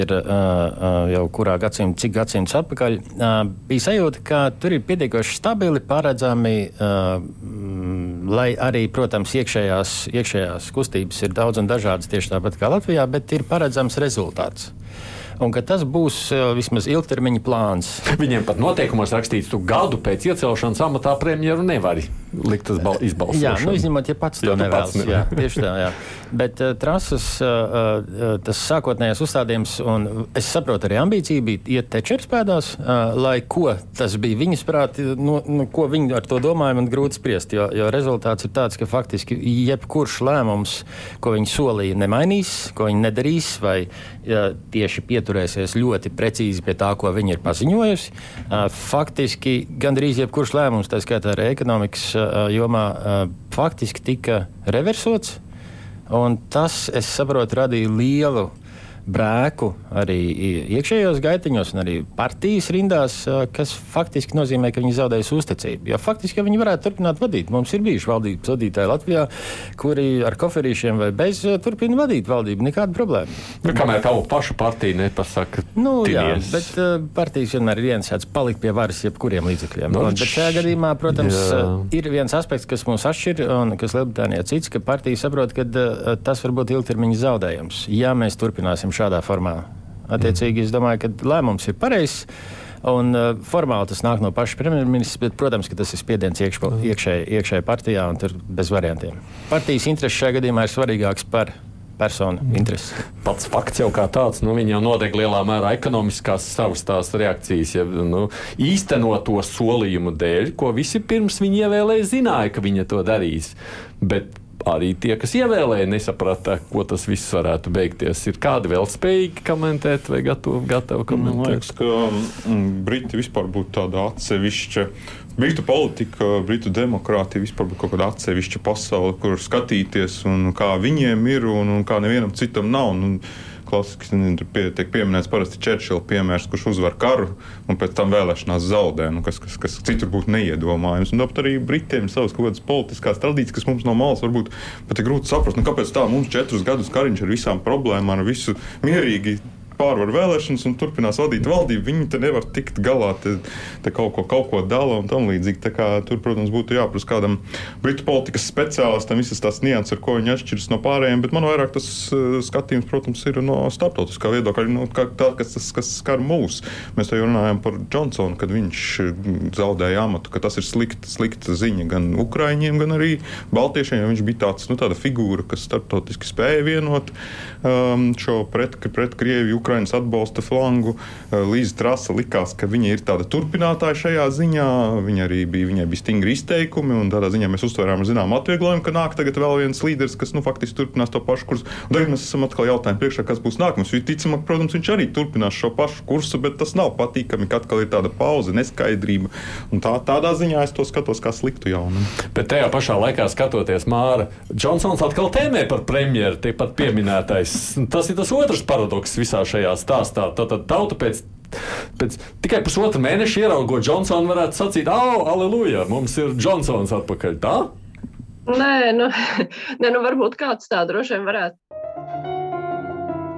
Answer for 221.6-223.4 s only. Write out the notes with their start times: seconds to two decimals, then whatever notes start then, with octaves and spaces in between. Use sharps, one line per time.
221.71 D#5
221.84 E5
221.96 D3 F4 F5
222.13 D3 F5
222.24 F#4 F#5
222.34 D3
222.52 D3 F4 F5
222.71 F#2 F4 F5
222.89 F#2 F4 F5
223.08 D3 E4 E5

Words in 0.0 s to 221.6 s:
ir jau kurā gadsimta, cik gadsimts atpakaļ, bija sajūta, ka tur ir pietiekoši stabili, paredzami, lai arī, protams, iekšējās, iekšējās kustības ir daudz un dažādas tieši tāpat kā Latvijā, bet ir paredzams rezultāts un ka tas būs uh, vismaz ilgtermiņa plāns. Viņiem pat noteikumos rakstīts, tu gadu pēc iecelšanas amatā premjeru nevari likt uz izbalsošanu. Jā, nu, izņemot, ja pats to nevēlas. Pats ne. jā, tieši tā, jā. Bet uh, trases, uh, uh, tas sākotnējais uzstādījums, un es saprotu, arī ambīcija bija iet tečers pēdās, uh, lai ko tas bija viņas prāti, nu, nu, ko viņi ar to domāja, man grūti spriest, jo, jo rezultāts ir tāds, ka faktiski jebkurš lēmums, ko viņi solīja, nemainīs, ko viņi nedarīs, vai ja, tieši pieturēsies ļoti precīzi pie tā, ko viņi ir paziņojusi. Faktiski gandrīz jebkurš lēmums, tā skaitā arī ekonomikas jomā faktiski tika reversots. Tas, es saprotu, radīja lielu brēku arī iekšējos gaitiņos, un arī partijas rindās, kas faktiski nozīmē, ka viņi zaudēs uzticību. Jo faktiski, ja viņi varētu turpināt vadīt, mums ir bijuši valdības vadītāji Latvijā, kuri ar koferīšiem vai bez turpina vadīt valdību. Nekāda problēma. Nu, kamēr tavu pašu partiju nepasaka, nu, jā, bet partijas vienmēr ir viensāds palikt pie varas jebkuriem līdzekļiem. Nu, un, bet šajā gadījumā, protams, jā. ir viens aspekts, kas mūs atšķir un kas Lielbritānijā cits, ka partija saprot, ka tas var būt ilgtermiņa zaudējums, ja mēs turpināsim rīkosim šādā formā. Attiecīgi, es domāju, ka lēmums ir pareizs. Un, uh, formāli tas nāk no paša premjerministra, bet, protams, ka tas ir spiediens iekšējā iekšē, iekšē partijā un tur bez variantiem. Partijas intereses šajā gadījumā ir svarīgākas par personu intereses. Pats fakts jau kā tāds, nu, viņi jau notiek lielā mērā ekonomiskās savas tās reakcijas, ja nu, īstenot to solījumu dēļ, ko visi pirms viņi ievēlēja, zināja, ka viņi to darīs. Bet arī tie, kas ievēlēja, nesaprata, ko tas viss varētu beigties. Ir kādi vēl spējīgi komentēt vai gatavi, gatavi komentēt? Man liekas, ka mm, Briti vispār būtu tāda atsevišķa. Britu politika, Britu demokrātija vispār būtu kaut kāda atsevišķa pasaule, kur skatīties un kā viņiem ir un, un kā nevienam citam nav. Un, klasisks, tur pie, tiek pieminēts parasti Čērčila piemērs, kurš uzvar karu un pēc tam vēlēšanās zaudē, nu, kas, kas, kas citur būtu neiedomājams. Un tāpat arī Britiem ir savas kaut kādas politiskās tradīcijas, kas mums no malas varbūt pat ir grūti saprast, nu, kāpēc tā? Mums četrus gadus kariņš ar visām problēmām, ar visu mierīgi pārvar vēlēšanas un turpinās vadīt valdību. Viņi te nevar tikt galā, te, te kaut, ko, kaut ko dala un tam līdzīgi. Tur, protams, būtu jāprasa kādam britu politikas speciālistam visas tās nianses, ar ko viņi atšķiras no pārējiem, bet man vairāk tas uh, skatījums, protams, ir no starptautiskā viedokļa, no kā, tā, kas, kas, skar mūs. Mēs te runājam par Džonsonu, kad viņš zaudēja amatu, ka tas ir slikta, slikta ziņa gan Ukraiņiem, gan arī Baltiešiem. Viņš bija tāds, nu, tāda figūra, kas starptautiski spēja vienot um, šo pret, pret Krieviju, Ukraiņas atbalsta flangu. Uh, Līdz trasa likās, ka viņa ir tāda turpinātāja šajā ziņā. Viņa arī bija, viņai bija stingri izteikumi, un tādā ziņā mēs uztvērām zinām atvieglojumu, ka nāk tagad vēl viens līderis, kas nu, faktiski turpinās to pašu kursu. Un tagad mēs esam atkal jautājumu priekšā, kas būs nākamais. Ticamāk, protams, viņš arī turpinās šo pašu kursu, bet tas nav patīkami, ka atkal ir tāda pauze, neskaidrība. Un tā, tādā ziņā es to skatos kā sliktu jaunu. Bet tajā pašā laikā skatoties Māra, Džonsons atkal tēmē par premjeru, tepat pieminētais. Tas ir tas otrs paradoks visā šajā stāstā. Tātad tauta pēc Pēc tikai pusotra mēneša ieraugot Džonsonu, varētu sacīt, ah, aleluja, mums ir Džonsons atpakaļ. Tā? Nē, nu, ne, nu varbūt kāds tā droši vien varētu